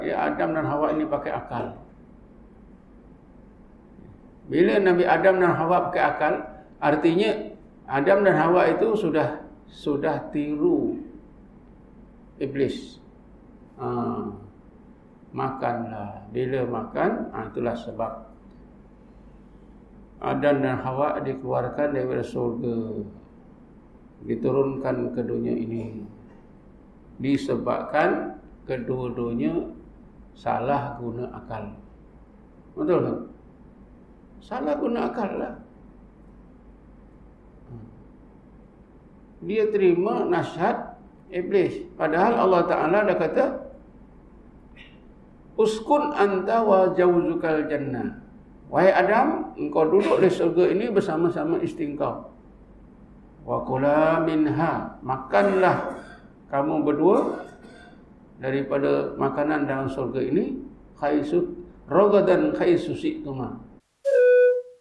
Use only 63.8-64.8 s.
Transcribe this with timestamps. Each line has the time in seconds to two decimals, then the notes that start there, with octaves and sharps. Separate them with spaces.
64.05 C#5
64.13 B4